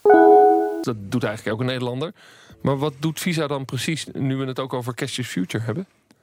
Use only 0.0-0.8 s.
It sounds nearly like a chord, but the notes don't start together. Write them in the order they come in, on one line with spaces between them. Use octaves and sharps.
G#4 F#5 E4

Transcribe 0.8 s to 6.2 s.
Dat doet eigenlijk ook een Nederlander. Maar wat doet Visa dan precies, nu we het ook over cashless future hebben?